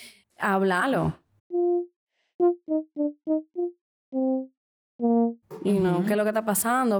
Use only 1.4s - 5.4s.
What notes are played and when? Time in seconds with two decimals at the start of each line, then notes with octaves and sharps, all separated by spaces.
1.52 F4
2.40 F4
2.69 D#4
2.97 D4
3.27 D#4
3.57 F4
4.14 C4
5.01 A#3